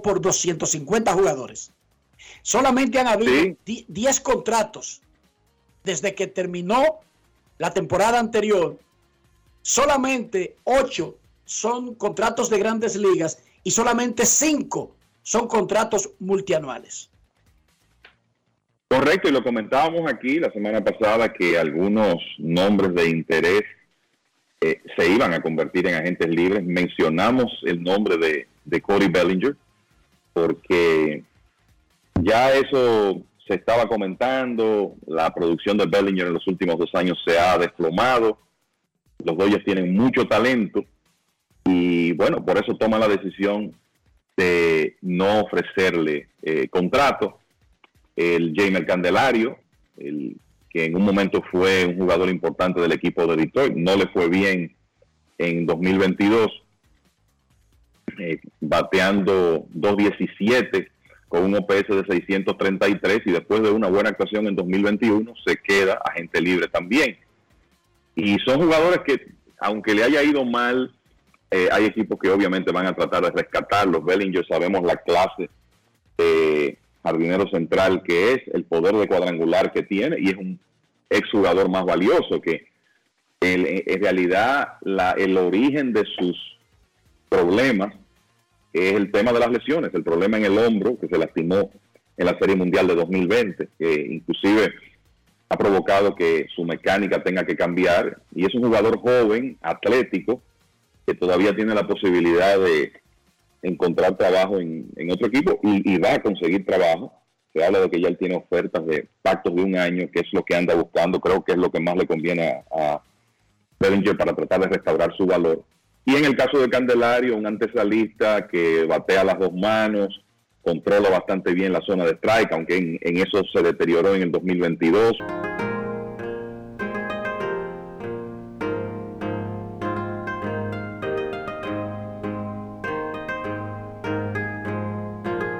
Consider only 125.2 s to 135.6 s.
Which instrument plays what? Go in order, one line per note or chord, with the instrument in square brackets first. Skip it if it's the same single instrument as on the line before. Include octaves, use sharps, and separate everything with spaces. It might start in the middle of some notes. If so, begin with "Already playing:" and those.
Already playing: [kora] G#2 F3 G#3 C4 D#4
F4
G#4
A#2 G#3 C4 A#4
A#2 A#3
A#2 G#3 C4 C5
G#4
D#5
C5
C3 F3 C4 A#4
A#2 A#3
G#2 F3 A#3 A#4
G#2 F3 A#3
G#2 G#3 C4 F4
F4
C5
G#2 D#3 A#3
F5
C3 D#3 A#3 D#5
D#5
F5
D#5
G#2 G#3 C4 D#5
G#2 G#3 C4
D#3 A#3 C5
D#5
C5
G#2 G#3 C4
G#2 D#3 A#3 A#4
G#4
G#2 F3 G#3
A#2 F3 A#3 F4
G#4